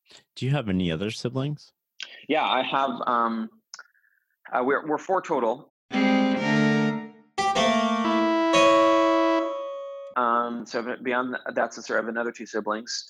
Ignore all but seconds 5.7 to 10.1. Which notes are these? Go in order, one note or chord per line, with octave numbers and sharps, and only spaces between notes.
G3 G#3 C4
D3 A3 A#4
G4
A3 A#3 A#4
E4
C#5 D#5 D#6